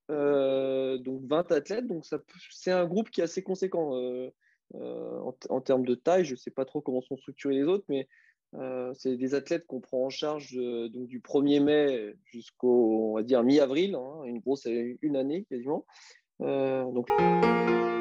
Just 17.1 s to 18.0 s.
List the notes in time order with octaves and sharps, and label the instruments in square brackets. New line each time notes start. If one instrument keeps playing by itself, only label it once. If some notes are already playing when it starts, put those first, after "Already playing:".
Already playing: [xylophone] G#4 G#5 [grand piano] A#4
[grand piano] F3
A#3
F4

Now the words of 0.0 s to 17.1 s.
Euh, donc 20 athlètes, donc c'est un groupe qui est assez conséquent euh, en, termes de taille. Je ne sais pas trop comment sont structurés les autres, mais c'est des athlètes qu'on prend en charge donc du 1er mai jusqu'au on va dire mi-avril, hein, une grosse une année quasiment. donc